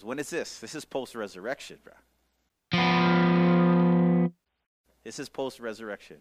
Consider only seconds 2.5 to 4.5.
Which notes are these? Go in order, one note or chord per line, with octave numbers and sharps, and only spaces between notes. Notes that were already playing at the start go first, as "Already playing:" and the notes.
F3 B3